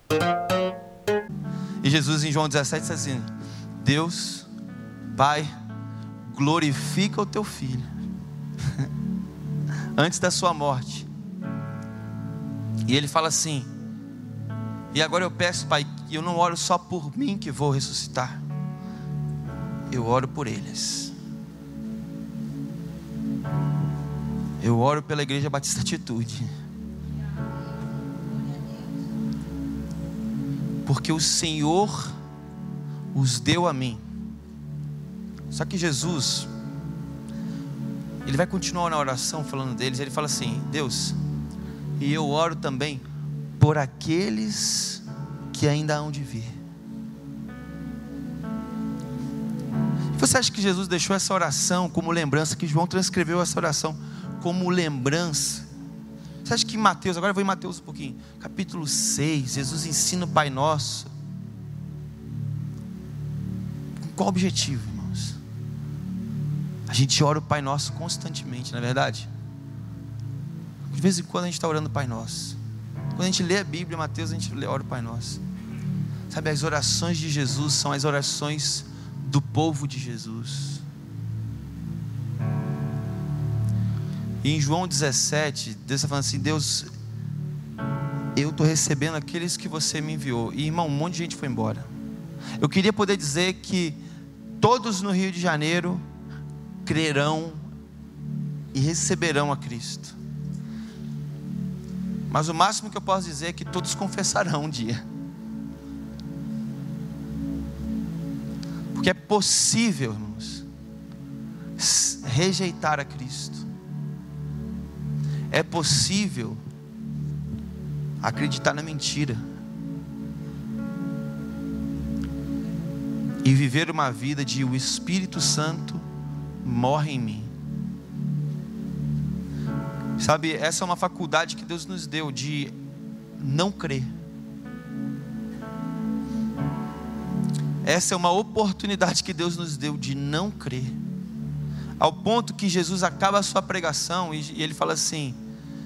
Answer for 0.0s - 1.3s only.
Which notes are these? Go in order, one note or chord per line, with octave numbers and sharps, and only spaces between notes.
D#3
F3
F#3
G#3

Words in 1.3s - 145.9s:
E Jesus em João 17 diz assim: Deus, Pai, glorifica o teu filho antes da sua morte. E ele fala assim: E agora eu peço, Pai, que eu não oro só por mim que vou ressuscitar, eu oro por eles. Eu oro pela Igreja Batista Atitude. Porque o Senhor os deu a mim. Só que Jesus, ele vai continuar na oração falando deles. Ele fala assim: Deus, e eu oro também por aqueles que ainda hão de vir. Você acha que Jesus deixou essa oração como lembrança, que João transcreveu essa oração como lembrança? Você acha que Mateus, agora eu vou em Mateus um pouquinho, capítulo 6, Jesus ensina o Pai Nosso. Com qual objetivo? A gente ora o Pai Nosso constantemente, não é verdade? De vez em quando a gente está orando o Pai Nosso. Quando a gente lê a Bíblia, Mateus, a gente ora o Pai Nosso. Sabe, as orações de Jesus são as orações do povo de Jesus. E em João 17, Deus está falando assim: Deus, eu estou recebendo aqueles que você me enviou. E irmão, um monte de gente foi embora. Eu queria poder dizer que todos no Rio de Janeiro crerão e receberão a Cristo. Mas o máximo que eu posso dizer é que todos confessarão um dia. Porque é possível, irmãos, rejeitar a Cristo. É possível acreditar na mentira. E viver uma vida de o Espírito Santo morre em mim. Sabe, essa é uma faculdade que Deus nos deu de não crer. Essa é uma oportunidade que Deus nos deu de não crer. Ao ponto que Jesus acaba a sua pregação e ele fala assim: